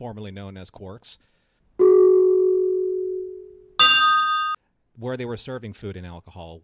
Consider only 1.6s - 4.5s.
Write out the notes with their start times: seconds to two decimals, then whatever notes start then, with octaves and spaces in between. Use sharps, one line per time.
1.79 F#4 G#4
3.79 D#6 G6 F7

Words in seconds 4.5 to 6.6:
where they were serving food and alcohol?